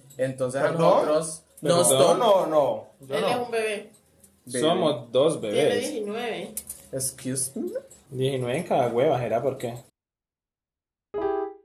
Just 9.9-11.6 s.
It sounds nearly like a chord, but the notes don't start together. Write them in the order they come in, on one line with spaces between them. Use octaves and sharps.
G#4 E4 G4